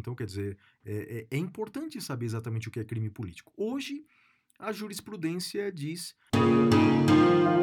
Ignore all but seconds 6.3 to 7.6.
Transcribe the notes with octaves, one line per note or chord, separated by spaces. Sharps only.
A#2 C#3
C#3 D#4
D#3 F3
F4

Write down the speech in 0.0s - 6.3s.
Então, quer dizer, é, é, é importante saber exatamente o que é crime político. Hoje, a jurisprudência diz